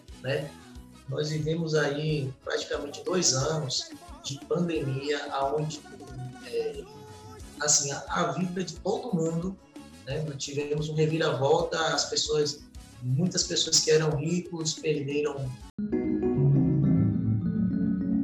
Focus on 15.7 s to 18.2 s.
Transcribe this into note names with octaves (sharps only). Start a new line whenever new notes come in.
G#3
B3 D#4 F#4
G#3
B3 D#4 F#4
C#3
E3 G3 C4 D#4
C#3
E3 G3 C4 D#4
A2
F3 A3
A2
F3 A3
F#3
A3 C#4
F#3
A3 C#4